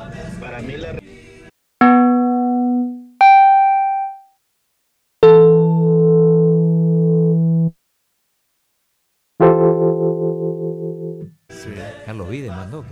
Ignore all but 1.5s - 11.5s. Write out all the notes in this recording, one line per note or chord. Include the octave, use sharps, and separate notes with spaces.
B3
G5
E3 A4
E3 F4 G4 A4 C5